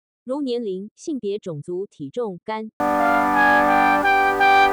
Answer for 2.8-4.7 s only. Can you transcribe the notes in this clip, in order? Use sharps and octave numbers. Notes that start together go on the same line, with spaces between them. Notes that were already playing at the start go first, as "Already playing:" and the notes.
Already playing: G3 B3 D4
F5
G#5
G5
B3 D4 G4 G5
G5